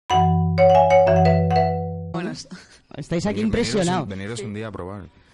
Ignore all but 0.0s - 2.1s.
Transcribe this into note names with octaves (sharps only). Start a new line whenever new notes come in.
F#2 E3 F#5 B5
C#5 F#5
F#5
E5 G#5
C#5 F#5
F#2 E3 E5
F#5
B4 E5
F#5
B4 E5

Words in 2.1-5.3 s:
Buenas. Estáis aquí impresionados. Veniros un día a probar.